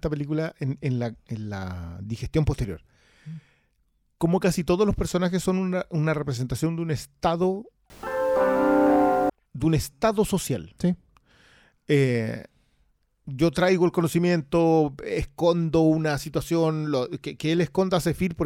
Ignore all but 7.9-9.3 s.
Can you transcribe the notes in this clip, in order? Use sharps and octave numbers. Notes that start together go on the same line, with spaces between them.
A4 C5
G3 C4 D4 A4
F5
D3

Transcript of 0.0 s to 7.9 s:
esta película en, en la, en la digestión posterior. Como casi todos los personajes son una, una representación de un estado,